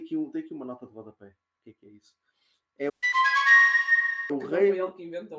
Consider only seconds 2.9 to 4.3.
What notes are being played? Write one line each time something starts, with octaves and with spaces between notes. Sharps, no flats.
B6
C6
G#6
C#6
A#6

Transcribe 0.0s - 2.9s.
aqui um, tem aqui uma nota de rodapé. O que é que é isso? É